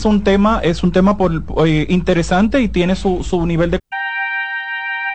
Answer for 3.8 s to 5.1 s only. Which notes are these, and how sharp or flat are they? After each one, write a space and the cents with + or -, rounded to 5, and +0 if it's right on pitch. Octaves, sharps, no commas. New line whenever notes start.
G5 +0 A#5 +0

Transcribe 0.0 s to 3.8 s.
es un tema es un tema por, eh, interesante y tiene su, su nivel de